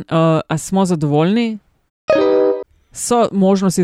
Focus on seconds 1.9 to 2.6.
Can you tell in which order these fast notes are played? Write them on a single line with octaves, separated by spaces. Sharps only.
D#5 C#5 D#4 G4 B4